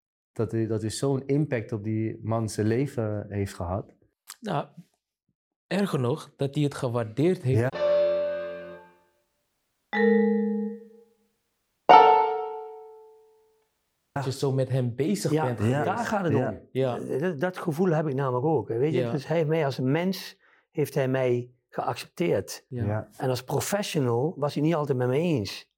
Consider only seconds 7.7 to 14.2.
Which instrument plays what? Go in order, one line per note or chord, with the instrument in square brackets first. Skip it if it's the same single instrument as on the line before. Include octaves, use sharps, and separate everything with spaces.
[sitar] F2 A3 D5
[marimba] G#3 A4 A#4
[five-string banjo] A4 A#4 F#5 A#5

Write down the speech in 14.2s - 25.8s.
dat je zo met hem bezig Ja, bent. Ja. daar gaat het Ja. om. Ja. Dat, dat gevoel heb ik namelijk ook. Weet je, Ja. dus hij heeft mij als mens heeft hij mij geaccepteerd. Ja. Ja. En als professional was hij niet altijd met me eens.